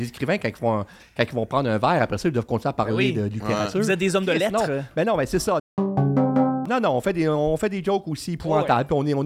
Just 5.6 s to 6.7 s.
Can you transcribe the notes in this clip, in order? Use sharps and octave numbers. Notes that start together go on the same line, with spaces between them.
G3
C#3
C4
C4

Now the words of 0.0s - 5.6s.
les écrivains, quand ils vont, quand ils vont prendre un verre, après ça, ils doivent continuer à parler Oui. de, de littérature. Vous êtes des hommes de lettres. Non. Ben non, mais c'est ça.